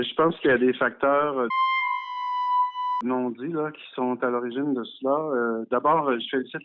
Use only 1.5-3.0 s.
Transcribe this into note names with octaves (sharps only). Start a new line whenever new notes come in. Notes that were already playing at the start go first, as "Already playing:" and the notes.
Already playing: C6
B5
B5